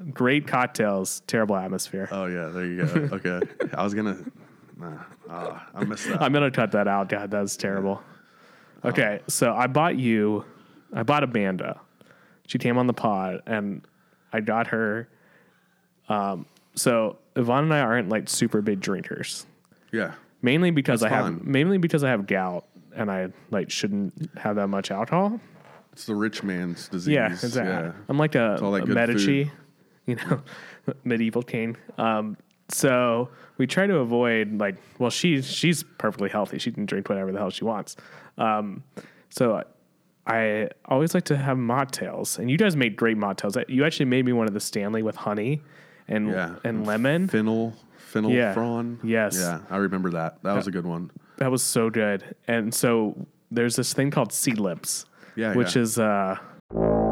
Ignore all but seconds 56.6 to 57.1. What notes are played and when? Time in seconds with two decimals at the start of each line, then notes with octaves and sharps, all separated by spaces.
56.73 A1